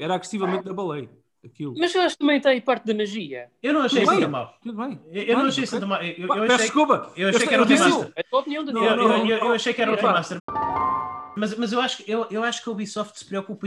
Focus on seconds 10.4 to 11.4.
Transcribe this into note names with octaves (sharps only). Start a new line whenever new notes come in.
D6
A5
A#5
F#5
C6